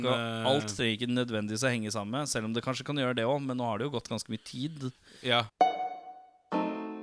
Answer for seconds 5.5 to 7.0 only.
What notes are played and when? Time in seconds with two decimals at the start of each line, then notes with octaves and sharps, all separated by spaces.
5.61 F#5
6.52 F#3 A3 C4 D#4